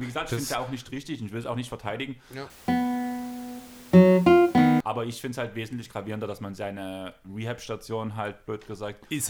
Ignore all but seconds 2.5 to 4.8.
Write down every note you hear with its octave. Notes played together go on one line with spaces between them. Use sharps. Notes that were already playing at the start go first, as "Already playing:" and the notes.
B3
F#3
F4
D#3 B3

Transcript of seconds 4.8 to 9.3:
Aber ich finde es halt wesentlich gravierender, dass man seine Rehab-Station halt, blöd gesagt, Ist